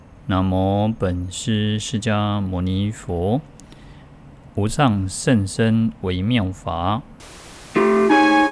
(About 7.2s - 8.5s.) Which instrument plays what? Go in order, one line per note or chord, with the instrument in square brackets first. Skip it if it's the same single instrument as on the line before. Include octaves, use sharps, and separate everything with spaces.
[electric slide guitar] A3 F4 G4
[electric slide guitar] D#4 G#4 [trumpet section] C#5 G#5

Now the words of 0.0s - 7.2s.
南无本师释迦牟尼佛。无上甚深微妙法，